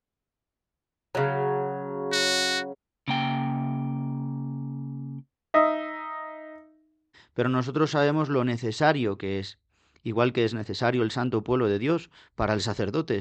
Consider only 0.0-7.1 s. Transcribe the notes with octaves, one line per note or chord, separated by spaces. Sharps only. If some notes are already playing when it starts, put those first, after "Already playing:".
C#3 F#3
F#4
C#3 A#3 G5
D#4 D#5 E5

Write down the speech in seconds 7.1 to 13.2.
pero nosotros sabemos lo necesario que es igual que es necesario el santo pueblo de Dios para el sacerdote.